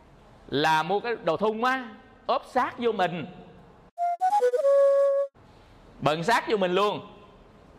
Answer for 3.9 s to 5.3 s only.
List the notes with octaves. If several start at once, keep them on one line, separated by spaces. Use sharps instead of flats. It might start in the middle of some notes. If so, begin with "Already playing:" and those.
F5
F#5
G#5
B4
B4
D#5
C#5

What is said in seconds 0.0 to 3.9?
là mua cái đồ thun á, ốp sát vô mình,